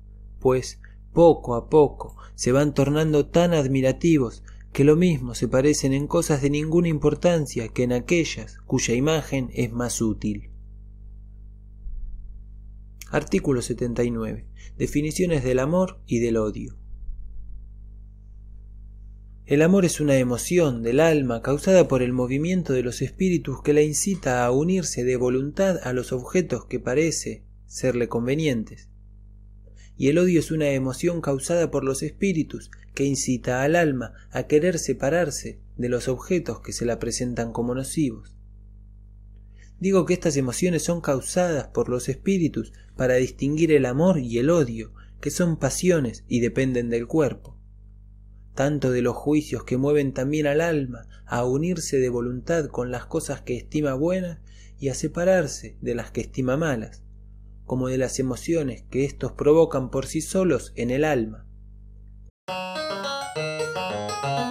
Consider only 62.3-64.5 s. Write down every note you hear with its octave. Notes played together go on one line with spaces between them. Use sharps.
F#3
D#4
G3
C#4
F#5
D#3
A#4
F#3
G#2
G#4
C#3
B3